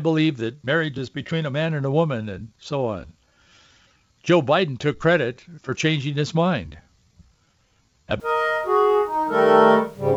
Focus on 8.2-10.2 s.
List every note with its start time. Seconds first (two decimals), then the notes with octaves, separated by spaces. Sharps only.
8.24 A#4 D#5
8.66 F#4 G#4
9.06 D#4
9.29 D#3 G3 A3 A4 A#4
9.97 G#2 C#3 G3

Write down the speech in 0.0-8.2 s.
believe that marriage is between a man and a woman and so on. Joe Biden took credit for changing his mind. That